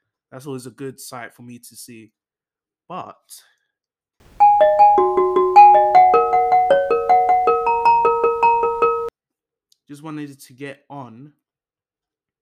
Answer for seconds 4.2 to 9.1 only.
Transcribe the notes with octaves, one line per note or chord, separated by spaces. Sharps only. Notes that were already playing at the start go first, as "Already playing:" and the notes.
G#5
D#5
G#5
F#4
F#4
F#4
G#5
D#5
F#5
A#4
F#5
F#5
C#5
A#4
F#5
F#5
A#4
A#5
A#5
A#4
A#4
A#5
A#4
A#4